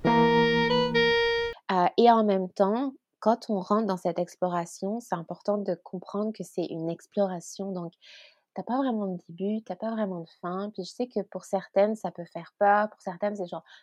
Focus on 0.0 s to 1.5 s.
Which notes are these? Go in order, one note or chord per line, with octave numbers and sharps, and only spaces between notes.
E3 A#3 A#4 A#5
B4
A#4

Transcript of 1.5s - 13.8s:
et en même temps, quand on rentre dans cette exploration, c'est important de comprendre que c'est une exploration. Donc, t'as pas vraiment de début, t'as pas vraiment de fin. Puis je sais que pour certaines, ça peut faire peur. Pour certaines, c'est genre,